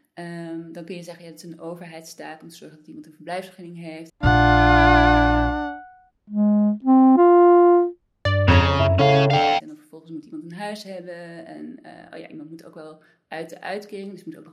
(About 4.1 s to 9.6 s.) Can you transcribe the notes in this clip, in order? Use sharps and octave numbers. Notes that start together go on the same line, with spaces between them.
A#1 D4 F4 F#5
G#3
C4
F4
G2 D5
F2 C#3 C#5 A#5
F#2 E4
A2 C#3 C#4 F5
D3 F5 G5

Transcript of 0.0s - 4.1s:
Um, dan kun je zeggen, ja, het is een overheidstaak om te zorgen dat iemand een verblijfsvergunning heeft.